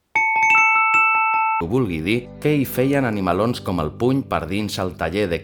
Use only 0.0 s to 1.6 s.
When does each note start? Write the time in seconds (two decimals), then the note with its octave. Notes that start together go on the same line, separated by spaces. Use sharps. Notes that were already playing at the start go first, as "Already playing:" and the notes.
0.15 A5 C#7
0.36 A5
0.43 C#7
0.50 E7
0.55 E6 C#7
0.75 E6
0.94 E6 E7
1.15 A5
1.34 A5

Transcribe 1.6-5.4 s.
ho vulgui dir que hi feien animalons com el puny per dins el taller de